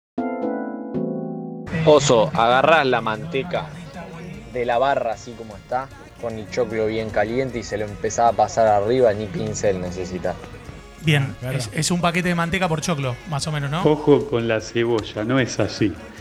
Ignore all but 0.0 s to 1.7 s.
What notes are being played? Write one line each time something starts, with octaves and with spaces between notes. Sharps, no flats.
B3 C4 E4 A4 F5
A3 C#4 D4 E4 B4
E3 G3 A3 B3 C4 F#4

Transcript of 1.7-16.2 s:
Oso, agarrás la manteca de la barra así como está, con el choclo bien caliente y se lo empezás a pasar arriba, ni pincel necesitas. Bien, Claro. es, es un paquete de manteca por choclo, más o menos, ¿no? Ojo con la cebolla, no es así.